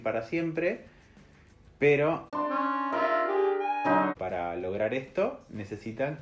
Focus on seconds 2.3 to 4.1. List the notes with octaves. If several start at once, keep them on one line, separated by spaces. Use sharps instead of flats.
D4 C6
C#4
F4 A#4 E5
G4 G#4
G#5
D3 F#3 D#4